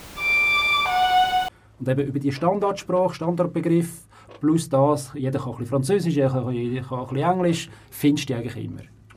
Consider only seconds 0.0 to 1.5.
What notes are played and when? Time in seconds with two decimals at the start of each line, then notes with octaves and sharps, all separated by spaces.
0.20 D6
0.89 F#5